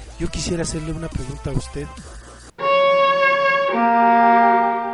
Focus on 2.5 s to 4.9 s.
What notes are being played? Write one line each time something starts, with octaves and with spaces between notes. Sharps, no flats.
C#5
A#3 G4